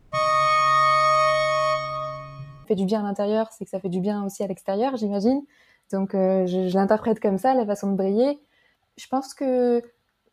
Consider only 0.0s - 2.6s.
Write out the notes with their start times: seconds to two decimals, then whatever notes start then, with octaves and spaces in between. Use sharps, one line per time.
0.13 C#3 D#5 C#6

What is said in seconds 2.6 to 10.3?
fait du bien à l'intérieur, c'est que ça fait du bien aussi à l'extérieur, j'imagine. Donc euh, je, l'interprète comme ça, la façon de briller. Je pense que